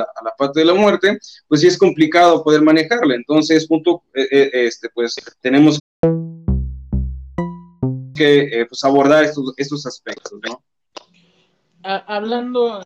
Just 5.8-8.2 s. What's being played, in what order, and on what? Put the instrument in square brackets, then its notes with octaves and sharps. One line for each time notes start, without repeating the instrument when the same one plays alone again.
[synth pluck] E3
C2
C2
F3 B5
C3